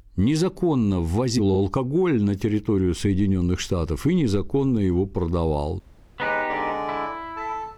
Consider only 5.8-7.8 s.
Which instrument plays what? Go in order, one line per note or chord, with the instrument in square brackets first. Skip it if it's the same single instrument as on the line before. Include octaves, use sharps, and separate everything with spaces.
[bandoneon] D#2 G#3 B4 [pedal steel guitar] B3 D#4 G4
[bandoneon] D3 G#3 D5
[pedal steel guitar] E4
[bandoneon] A4 A5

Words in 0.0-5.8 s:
незаконно ввозил алкоголь на территорию Соединенных Штатов и незаконно его продавал.